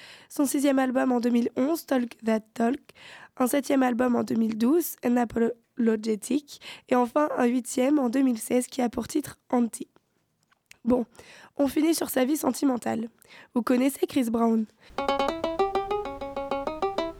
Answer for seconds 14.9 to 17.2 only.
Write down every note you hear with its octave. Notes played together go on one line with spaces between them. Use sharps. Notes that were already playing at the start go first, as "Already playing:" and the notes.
C#4
C#4
C#4
E4
E4
G4
G4
G#4
C#4
C#4
C#4
C#4
D#4
G4
E4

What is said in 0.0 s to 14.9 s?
Son sixième album en 2011, Talk That Talk. Un septième album en 2012, Unapologetic. Et enfin un huitième en 2016 qui a pour titre Anti. Bon, on finit sur sa vie sentimentale. Vous connaissez Chris Brown?